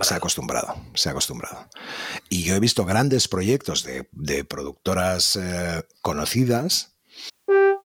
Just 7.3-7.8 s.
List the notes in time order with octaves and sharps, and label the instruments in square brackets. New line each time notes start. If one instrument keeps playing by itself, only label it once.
[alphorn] G4